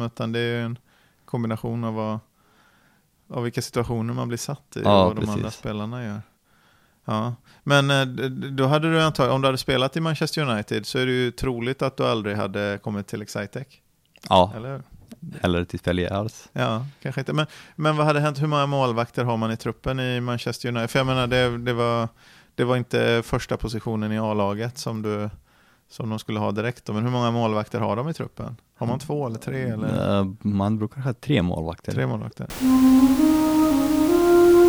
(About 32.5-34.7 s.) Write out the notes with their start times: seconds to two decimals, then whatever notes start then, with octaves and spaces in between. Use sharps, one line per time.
32.61 C4
32.80 C4
32.98 C#4
33.17 D#4
33.71 C#4
33.89 D#4
34.08 F4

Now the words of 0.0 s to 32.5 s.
Utan det är ju en kombination av, vad, av vilka situationer man blir satt i Ja, och vad de precis. andra spelarna gör. Ja, men eh, då hade du antagligen, om du hade spelat i Manchester United så är det ju troligt att du aldrig hade kommit till Excitec. Ja, Eller eller till spelare alls. Ja, kanske inte. Men, men vad hade hänt? Hur många målvakter har man i truppen i Manchester United? För jag menar, det, det, var, det var inte första positionen i A-laget som, du, som de skulle ha direkt. Men hur många målvakter har de i truppen? Har man två eller tre? Eller? Eh, Man brukar ha tre målvakter. Tre målvakter?